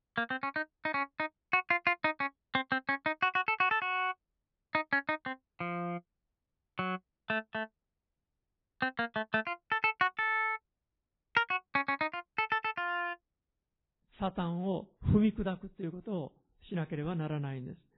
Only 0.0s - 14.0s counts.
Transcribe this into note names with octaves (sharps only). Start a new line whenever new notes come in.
A#3
C4
C#4
D#4
D#4
C#4
D#4
F#4
F4
F4
D#4
C#4
C4
C4
C#4
D#4
F#4
F#4
A4
F#4
A4
F#4
D#4
C#4
D#4
C4
F3
F#3
A3
A3
C4
A#3
A3
A3
F4
A4
A4
F#4
A4
A#4
F#4
C#4
C#4
D#4
F4
A4
A4
A4
F4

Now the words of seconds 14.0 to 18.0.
サタンを踏み砕くということをしなければならないんです。